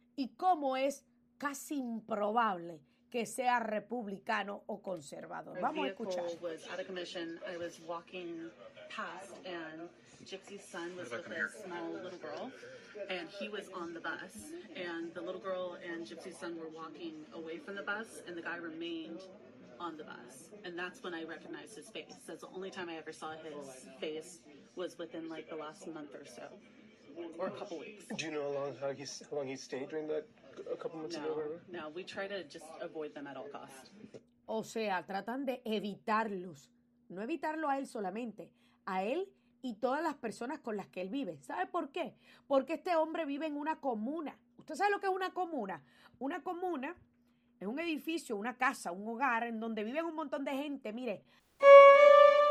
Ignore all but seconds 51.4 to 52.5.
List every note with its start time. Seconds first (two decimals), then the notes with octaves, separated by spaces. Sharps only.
51.61 C#5
51.99 D5